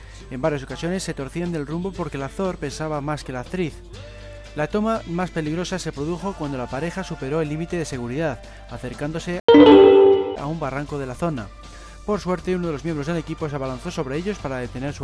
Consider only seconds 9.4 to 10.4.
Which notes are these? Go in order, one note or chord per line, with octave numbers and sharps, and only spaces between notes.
A#4
D4
B4
A4
G4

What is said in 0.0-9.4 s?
En varias ocasiones se torcían del rumbo porque el actor pensaba más que la actriz. La toma más peligrosa se produjo cuando la pareja superó el límite de seguridad, acercándose